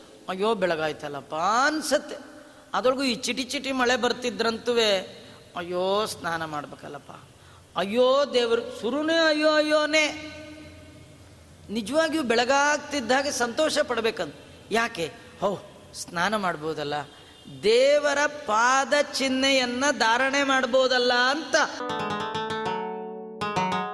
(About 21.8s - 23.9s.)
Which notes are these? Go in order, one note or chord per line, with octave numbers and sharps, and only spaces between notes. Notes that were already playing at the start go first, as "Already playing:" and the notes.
Already playing: B3 D4
A3
G#3
G#3
A3
A3
A3
F#3
G#3
F#3
G#3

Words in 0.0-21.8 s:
ಅಯ್ಯೋ, ಬೆಳಗಾಯ್ತಲ್ಲಪ್ಪ ಅನ್ಸತ್ತೆ. ಅದೊಳಗೂ ಈ ಚಿಟಿ ಚಿಟಿ ಮಳೆ ಬರ್ತಿದ್ರಂತೂ ಅಯ್ಯೋ, ಸ್ನಾನ ಮಾಡ್ಬೇಕಲ್ಲಪ್ಪ. ಅಯ್ಯೋ, ದೇವರು, ಸುರುನೇ ಅಯ್ಯೋ, ಅಯ್ಯೋನೇ. ನಿಜವಾಗಿಯೂ ಬೆಳಗಾಗ್ತಿದ್ದಾಗೆ ಸಂತೋಷ ಪಡಬೇಕಂತ. ಯಾಕೆ? ಹೋ ಸ್ನಾನ ಮಾಡ್ಬೋದಲ್ಲ? ದೇವರ ಪಾದ ಚಿಹ್ನೆಯನ್ನು ಧಾರಣೆ ಮಾಡ್ಬೋದಲ್ಲ ಅಂತ